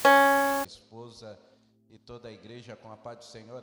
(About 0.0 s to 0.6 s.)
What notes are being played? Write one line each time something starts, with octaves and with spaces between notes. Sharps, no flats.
C#4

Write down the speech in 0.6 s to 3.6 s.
esposa e toda a igreja com a paz do Senhor,